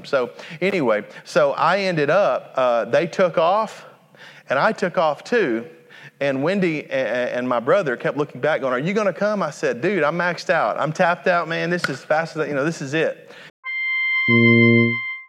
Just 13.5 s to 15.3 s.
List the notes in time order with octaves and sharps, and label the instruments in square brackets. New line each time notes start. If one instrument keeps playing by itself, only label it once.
[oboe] C6
[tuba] A#2